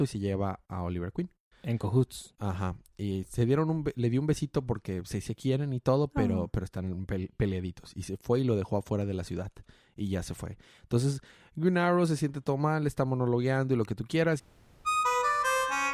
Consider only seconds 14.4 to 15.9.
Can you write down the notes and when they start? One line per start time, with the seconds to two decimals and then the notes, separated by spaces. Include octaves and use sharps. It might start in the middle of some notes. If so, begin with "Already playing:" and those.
14.86 D#6
15.05 B4
15.23 D5
15.44 C5
15.71 C#4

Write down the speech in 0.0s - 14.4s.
y se lleva a Oliver Queen. En Cahoots. Ajá. Y se dieron un... Le dio un besito porque se, se quieren y todo, pero, Ah. pero están pel- peleaditos. Y se fue y lo dejó afuera de la ciudad. Y ya se fue. Entonces, Green Arrow se siente todo mal, está monologueando y lo que tú quieras.